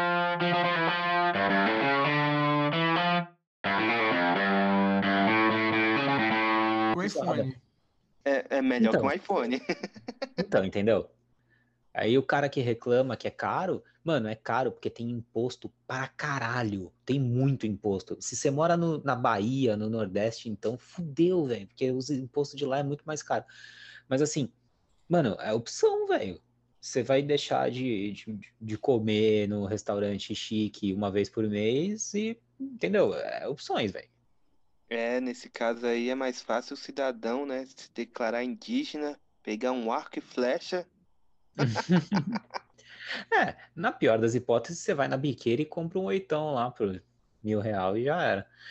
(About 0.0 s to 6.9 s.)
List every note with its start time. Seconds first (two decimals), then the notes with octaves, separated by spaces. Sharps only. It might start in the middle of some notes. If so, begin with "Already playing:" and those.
Already playing: F3
0.41 F3
0.54 F3
0.65 F3
0.76 E3
0.88 F3
1.35 G2
1.50 G2
1.66 A2
1.81 C#3
2.04 D3
2.73 E3
2.96 F3
3.65 G2
3.78 A2
3.88 A#2
4.00 A2
4.11 F2
4.35 G2
5.03 G2
5.27 A2
5.51 A2
5.73 A2
5.96 C#3
6.08 C#3
6.19 A2
6.31 A2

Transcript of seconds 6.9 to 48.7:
que usada. iPhone. É, é melhor Então. que um iPhone. Então, entendeu? Aí o cara que reclama que é caro, mano, é caro porque tem imposto para caralho. Tem muito imposto. Se você mora no- na Bahia, no Nordeste, então fudeu, velho, porque os impostos de lá é muito mais caro. Mas assim, mano, é opção, velho. Você vai deixar de, de, de comer no restaurante chique uma vez por mês e, entendeu? É opções, velho. É, nesse caso aí é mais fácil o cidadão, né, se declarar indígena, pegar um arco e flecha. É, na pior das hipóteses, você vai na biqueira e compra um oitão lá por mil real e já era.